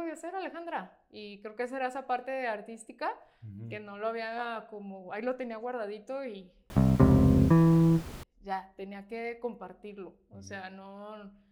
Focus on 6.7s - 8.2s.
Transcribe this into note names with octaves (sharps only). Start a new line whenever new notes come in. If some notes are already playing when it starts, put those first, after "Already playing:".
C2
F1 C#2 C3
E3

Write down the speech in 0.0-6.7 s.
de hacer, Alejandra. Y creo que esa era esa parte artística que no lo había como, ahí lo tenía guardadito y